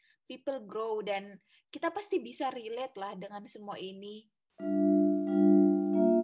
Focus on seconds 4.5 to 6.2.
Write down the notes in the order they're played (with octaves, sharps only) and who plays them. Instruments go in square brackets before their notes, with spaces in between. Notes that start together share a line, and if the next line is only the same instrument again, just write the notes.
[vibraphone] G3 D4 F4 E5
G3 D4 F4
A#3 F4 E5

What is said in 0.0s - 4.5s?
people grow dan kita pasti bisa relate lah dengan semua ini.